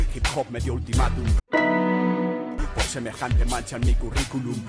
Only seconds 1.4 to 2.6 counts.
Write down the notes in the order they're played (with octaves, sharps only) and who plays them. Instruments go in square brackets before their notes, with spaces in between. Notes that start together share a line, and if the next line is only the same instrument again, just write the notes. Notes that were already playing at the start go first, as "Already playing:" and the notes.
[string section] D3 F#3 B3 [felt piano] D#4 E5 B6 [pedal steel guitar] B4 B5